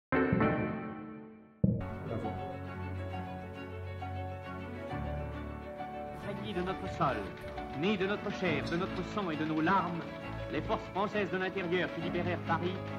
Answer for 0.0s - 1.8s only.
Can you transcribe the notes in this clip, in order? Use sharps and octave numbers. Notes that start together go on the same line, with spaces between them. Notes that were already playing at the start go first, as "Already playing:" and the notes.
C4 D4 F#4 A4
A3 D#4 F#4 D5 F5 G5